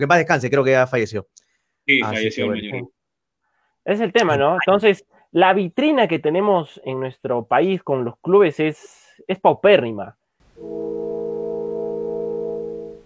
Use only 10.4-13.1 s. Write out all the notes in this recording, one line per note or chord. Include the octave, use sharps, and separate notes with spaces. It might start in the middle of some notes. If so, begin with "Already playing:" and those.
E3 A3 E4 G#4 A#4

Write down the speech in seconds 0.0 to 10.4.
Que en paz descanse, creo que ya falleció. Sí, Así falleció que el bueno. Es el tema, ¿no? Entonces, la vitrina que tenemos en nuestro país con los clubes es, es paupérrima.